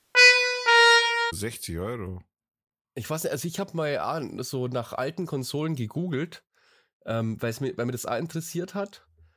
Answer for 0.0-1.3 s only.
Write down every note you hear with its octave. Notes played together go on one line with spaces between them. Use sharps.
B4
A#4